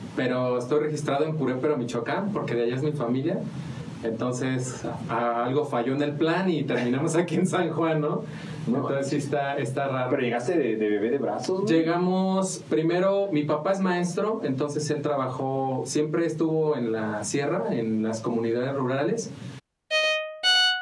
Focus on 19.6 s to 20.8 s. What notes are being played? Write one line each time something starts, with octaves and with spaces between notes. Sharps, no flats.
D#5
F#5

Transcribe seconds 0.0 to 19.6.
pero estoy registrado en Purépero, Michoacán, porque de allá es mi familia. Entonces, algo falló en el plan y terminamos aquí en San Juan, ¿no? Entonces sí está, está raro. ¿Pero llegaste de, bebé de brazos? Llegamos, primero, mi papá es maestro, entonces él trabajó, siempre estuvo en la sierra, en las comunidades rurales,